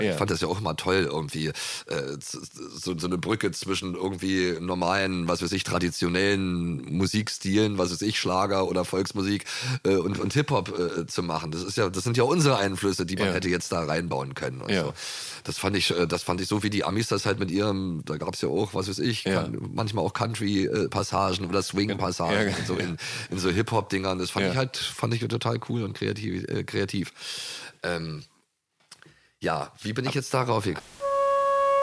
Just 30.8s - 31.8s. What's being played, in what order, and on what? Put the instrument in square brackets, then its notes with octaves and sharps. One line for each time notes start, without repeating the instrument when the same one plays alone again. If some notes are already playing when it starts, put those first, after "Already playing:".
[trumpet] C#5